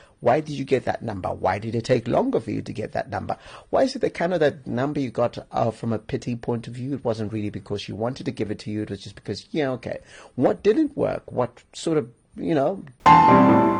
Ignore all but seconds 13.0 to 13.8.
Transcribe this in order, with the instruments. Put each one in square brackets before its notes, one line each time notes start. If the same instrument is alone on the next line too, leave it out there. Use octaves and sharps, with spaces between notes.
[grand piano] E2 [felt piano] A5 C6
[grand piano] B2 G3 C4 E4
A2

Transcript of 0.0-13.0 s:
Why did you get that number? Why did it take longer for you to get that number? Why is it the kind of that number you got uh, from a pity point of view it wasn't really because you wanted to give it to you it was just because yeah okay. What didn't work? What sort of you know